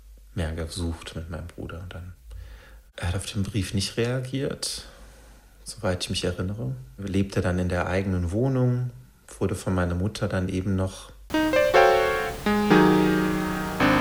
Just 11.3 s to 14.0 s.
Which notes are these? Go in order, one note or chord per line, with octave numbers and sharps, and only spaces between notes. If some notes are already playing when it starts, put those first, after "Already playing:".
D#4
C5 D5
F#4 A4 C5 C#5 F5 G5
G#3
D#3 F#3 D#4 G4 G#4
G#1 C4 D4